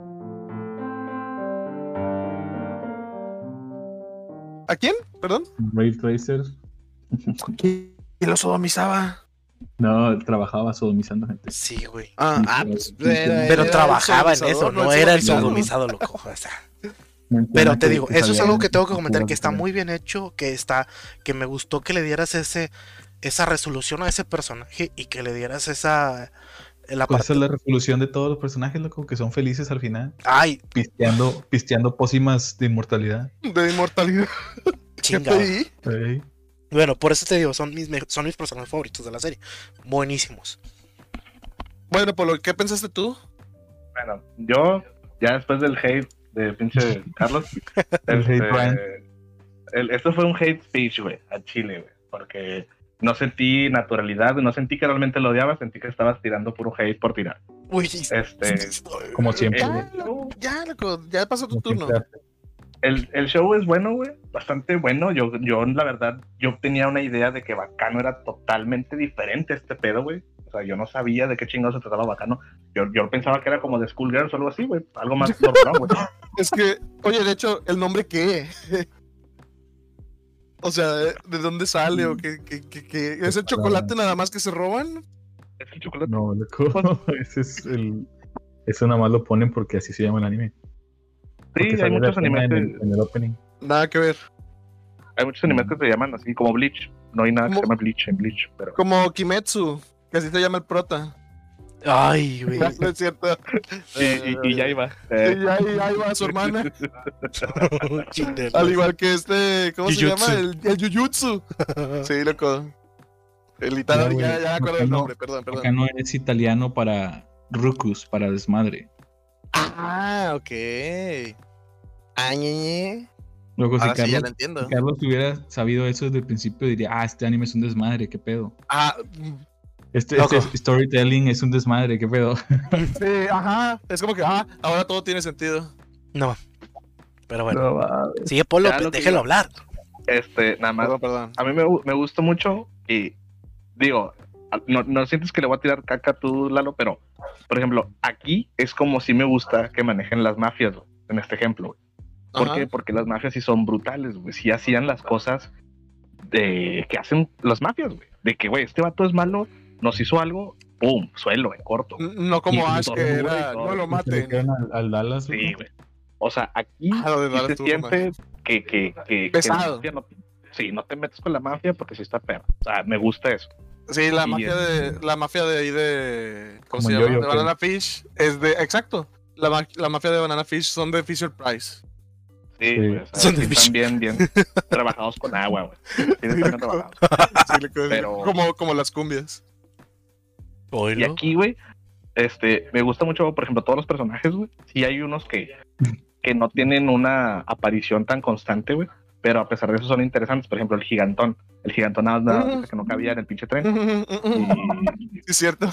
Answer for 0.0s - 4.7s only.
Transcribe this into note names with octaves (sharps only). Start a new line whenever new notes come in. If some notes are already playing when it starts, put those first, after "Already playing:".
Already playing: F3
A2
A2
C4
C4
G3
D3
G2
D#3
A#3
A#3
G3
C3
G3
G3
D#3